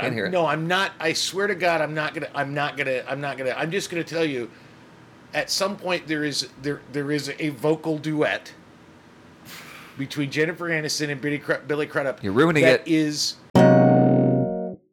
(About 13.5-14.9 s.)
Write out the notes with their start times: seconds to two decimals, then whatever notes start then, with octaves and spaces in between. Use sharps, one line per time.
13.55 E1 C3 F#3 A#3 D#5 F#5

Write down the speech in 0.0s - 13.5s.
Can't I'm, hear it. No, I'm not. I swear to God, I'm not gonna. I'm not gonna. I'm not gonna. I'm just gonna tell you. At some point, there is there there is a vocal duet between Jennifer Aniston and Billy Billy Crudup. You're ruining that it. Is